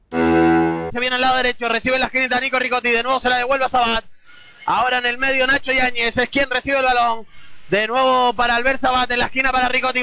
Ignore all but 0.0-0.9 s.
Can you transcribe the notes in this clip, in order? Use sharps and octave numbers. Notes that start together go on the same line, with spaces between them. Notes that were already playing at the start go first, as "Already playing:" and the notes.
E2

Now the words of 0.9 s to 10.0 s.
Se viene al lado derecho. Recibe la esquinita Nico Ricotti. De nuevo se la devuelve a Sabat. Ahora en el medio Nacho Yáñez es quien recibe el balón. De nuevo para Albert Sabat. En la esquina para Ricotti.